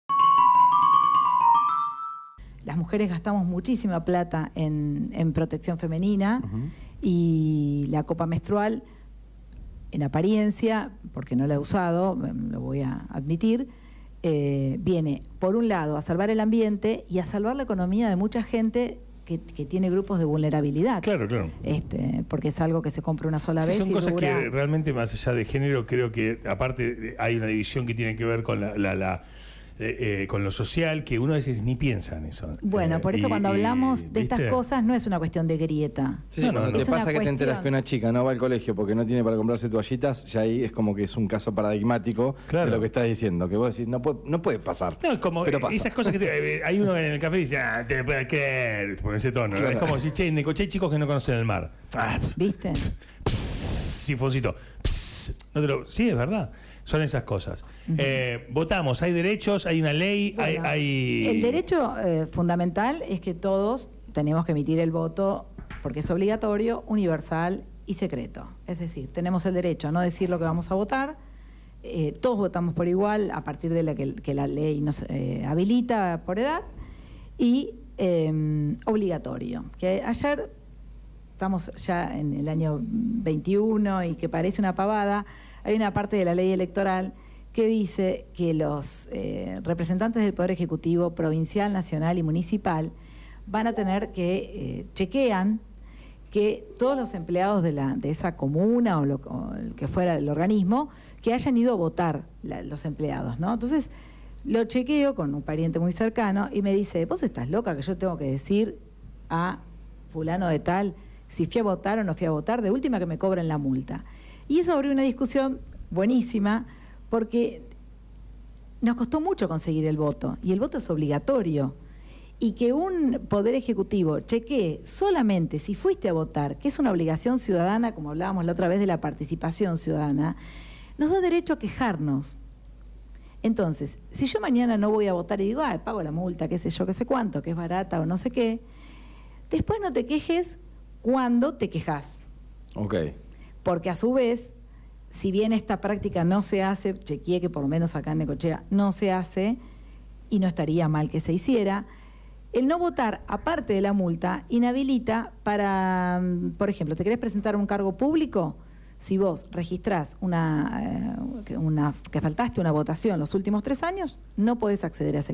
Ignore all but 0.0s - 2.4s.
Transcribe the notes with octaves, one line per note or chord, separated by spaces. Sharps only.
C#6
C6
C#6
B5
B5
C6
D6
C#6
D6
C#6
C6
B5
A#5
D6
E6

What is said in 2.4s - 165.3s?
las mujeres gastamos muchísima plata en, en protección femenina y la copa menstrual, en apariencia, porque no la he usado, em, lo voy a admitir, eh, viene, por un lado, a salvar el ambiente y a salvar la economía de mucha gente que, que tiene grupos de vulnerabilidad. Claro, claro. Este, porque es algo que se compra una sola Sí, vez son y cosas dura- que realmente más allá de género creo que aparte hay una división que tiene que ver con la, la- la, eh, eh, con lo social que uno a veces ni piensa en eso. Bueno, Eh, por eso y- cuando y, hablamos de estas cosas no es una cuestión de grieta. Sí, No, te pasa que te enteras que una chica no va al colegio porque no tiene para comprarse toallitas, ya ahí es como que es un caso paradigmático Claro. de lo que estás diciendo. Que vos decís, no puede, no puede pasar. No, es como pero eh, pasa. esas cosas que te- hay uno en el café y dice, ah, te puedes creer, con ese tono. Es como si, che, Necoche, hay chicos que no conocen el mar. Ah, ¿Viste? sifoncito. No te lo- sí, es verdad. Son esas cosas. Eh, votamos, hay derechos, hay una ley, hay, Bueno, hay- El derecho eh, fundamental es que todos tenemos que emitir el voto porque es obligatorio, universal y secreto. Es decir, tenemos el derecho a no decir lo que vamos a votar. eh, todos votamos por igual a partir de la que, que la ley nos eh, habilita por edad y eh, obligatorio. Que ayer estamos ya en el año 21 y que parece una pavada, hay una parte de la ley electoral que dice que los eh, representantes del Poder Ejecutivo provincial, nacional y municipal van a tener que eh, chequean que todos los empleados de, la, de esa comuna o, lo, que fuera el organismo, que hayan ido a votar los empleados, ¿no? Entonces, lo chequeo con un pariente muy cercano y me dice, vos estás loca que yo tengo que decir a fulano de tal si fui a votar o no fui a votar, de última que me cobren la multa. Y eso abrió una discusión buenísima porque nos costó mucho conseguir el voto y el voto es obligatorio. y que un poder ejecutivo chequee solamente si fuiste a votar, que es una obligación ciudadana, como hablábamos la otra vez de la participación ciudadana, nos da derecho a quejarnos. Entonces, si yo mañana no voy a votar y digo, ah, pago la multa, qué sé yo, qué sé cuánto, que es barata o no sé qué, después no te quejes cuando te quejas. Ok. Porque a su vez, si bien esta práctica no se hace, chequeé que por lo menos acá en Necochea no se hace, y no estaría mal que se hiciera, el no votar, aparte de la multa, inhabilita para, mm, por ejemplo, ¿te querés presentar un cargo público? Si vos registrás una, eh, una, que faltaste una votación los últimos tres años, no podés acceder a ese